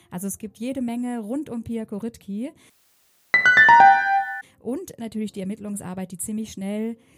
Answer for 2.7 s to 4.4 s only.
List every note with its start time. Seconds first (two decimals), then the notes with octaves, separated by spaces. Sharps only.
3.34 B6
3.46 F#6
3.57 A6
3.69 A#5
3.80 G5